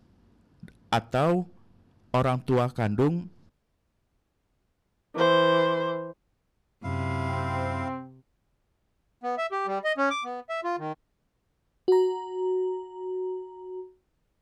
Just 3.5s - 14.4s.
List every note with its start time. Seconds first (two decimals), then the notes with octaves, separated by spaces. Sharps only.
5.15 E3 C5
6.83 F#2 C3 E4 F5
7.27 C4
9.23 B3
9.38 E5
9.52 G4
9.67 G3
9.84 D#5
9.98 C#4
10.10 D6
10.24 B3
10.50 E5
10.64 F4
10.78 D#3
11.88 F#4 A#5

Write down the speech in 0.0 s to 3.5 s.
atau orang tua kandung